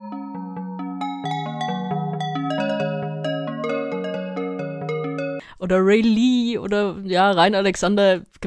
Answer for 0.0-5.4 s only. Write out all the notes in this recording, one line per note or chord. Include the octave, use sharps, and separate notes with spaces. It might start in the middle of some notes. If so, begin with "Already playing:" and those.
Already playing: G#3 A#5
C#4
F#3
F#3
C#4
C#4 G#5
D#3 F#5
G#5
A#3
F#5
F#3
D#3
D#3
F#5
C#4
D#5
G#3 C#5
D#5
D#3 C#5
D#3
C#4 D#5
A#3
A#4
C#4 C#5
F#3 A#4
D#5
F#3 C#5
C#4 A#4
D#3 C#5
D#3
A#4
C#4
C#5